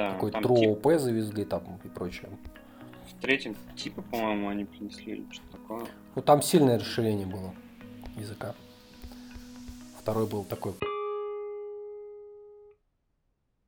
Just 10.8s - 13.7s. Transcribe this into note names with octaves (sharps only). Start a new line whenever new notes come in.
G#4 D6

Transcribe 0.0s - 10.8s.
да, какой-то TrueOP тип... завезли там и прочее. В третьем типа, по-моему, они принесли или что-то такое. Ну, там сильное расширение было языка. Второй был такой